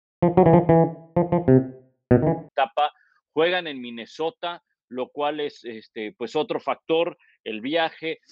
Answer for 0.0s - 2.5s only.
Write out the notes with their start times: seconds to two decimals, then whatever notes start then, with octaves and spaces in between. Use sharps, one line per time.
0.22 F3
0.37 F#3
0.46 E3
0.53 F3
0.69 E3
1.17 F3
1.32 F3
1.48 C3
2.11 B2
2.22 D#3
2.27 E3